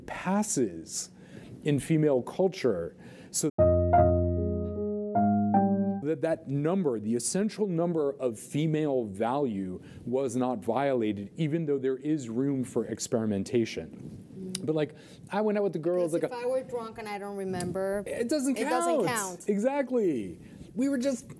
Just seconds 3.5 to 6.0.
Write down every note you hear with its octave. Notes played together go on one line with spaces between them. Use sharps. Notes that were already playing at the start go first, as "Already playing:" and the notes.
F2 D#5
F5
F2 D#5
G#3
G#3
G#2 F5
G3 G5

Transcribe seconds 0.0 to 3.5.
passes in female culture so